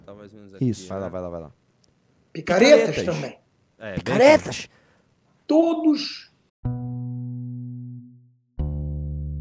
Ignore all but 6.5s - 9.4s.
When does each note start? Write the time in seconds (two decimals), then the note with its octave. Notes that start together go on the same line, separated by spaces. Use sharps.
6.65 B2
8.59 D2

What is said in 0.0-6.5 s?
tá mais ou menos aqui. Isso. Vai lá, vai lá, vai lá. Picaretas, Picaretas. também. É, Picaretas! Todos